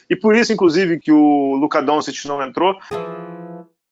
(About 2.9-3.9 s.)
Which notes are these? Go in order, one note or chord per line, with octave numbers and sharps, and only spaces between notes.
E3 F3 G#4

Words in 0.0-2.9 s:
E por isso, inclusive, que o Luca Doncic não entrou.